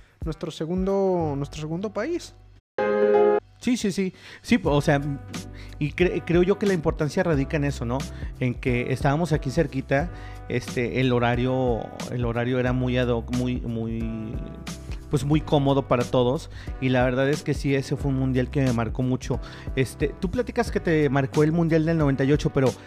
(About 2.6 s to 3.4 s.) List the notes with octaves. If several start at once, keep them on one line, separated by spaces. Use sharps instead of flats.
G#3 G#4 C5
G#3
F4 G#4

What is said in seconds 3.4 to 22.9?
Sí, sí, sí. Sí, o sea, y creo yo que la importancia radica en eso, ¿no? En que estábamos aquí cerquita, este, el horario, el horario era muy ad hoc, muy, muy, pues muy cómodo para todos. Y la verdad es que sí, ese fue un mundial que me marcó mucho. Este, tú platicas que te marcó el mundial del 98, pero